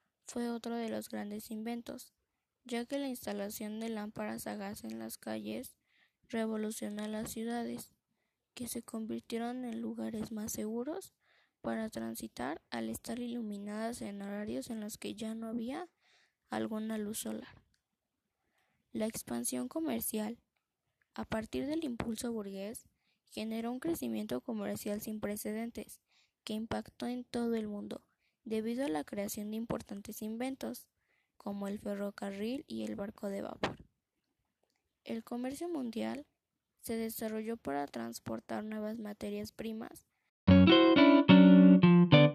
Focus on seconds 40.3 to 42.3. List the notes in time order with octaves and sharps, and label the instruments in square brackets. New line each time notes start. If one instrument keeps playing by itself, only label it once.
[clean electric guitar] F#2 C#4
E4 F#4 C5
C#4 D4 E4
F#3 C#4 D4
F3
D3 B3 D5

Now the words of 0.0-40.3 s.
fue otro de los grandes inventos, ya que la instalación de lámparas a gas en las calles revolucionó las ciudades, que se convirtieron en lugares más seguros para transitar al estar iluminadas en horarios en los que ya no había alguna luz solar. La expansión comercial, a partir del impulso burgués, generó un crecimiento comercial sin precedentes que impactó en todo el mundo debido a la creación de importantes inventos como el ferrocarril y el barco de vapor. El comercio mundial se desarrolló para transportar nuevas materias primas